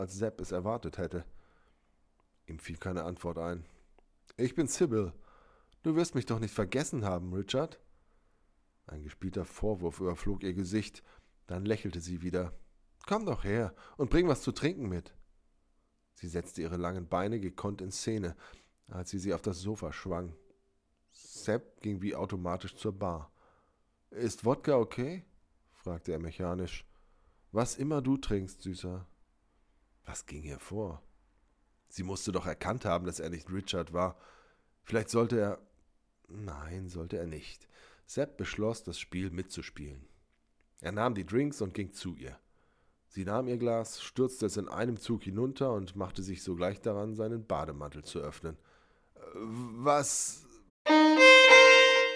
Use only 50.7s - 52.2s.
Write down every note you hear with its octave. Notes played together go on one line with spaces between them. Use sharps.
D#4
C5
A#4 C5